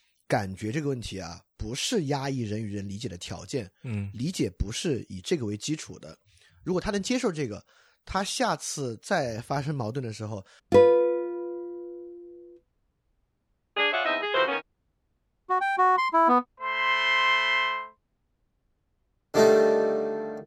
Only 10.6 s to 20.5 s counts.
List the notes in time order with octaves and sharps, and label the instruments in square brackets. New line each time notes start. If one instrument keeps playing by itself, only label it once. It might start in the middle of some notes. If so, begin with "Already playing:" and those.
[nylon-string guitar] F4 B4
[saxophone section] D4 G#4
F4 G#4 C#5 D5 E5 F#5
E2 C4 D#4 D#5 E5
G#4
F2 C3 E3 F#4 C5
D#3 A#3 B3 C#4
[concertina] F#4
G5
F#4
C6
E4
B3
[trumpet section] A3 C5 B5 C6
[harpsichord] D3 D#3 G3 A3 D#4 F4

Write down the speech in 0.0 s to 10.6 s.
感觉这个问题啊，不是压抑人与人理解的条件？嗯理解不是以这个为基础的。如果他能接受这个，他下次再发生矛盾的时候，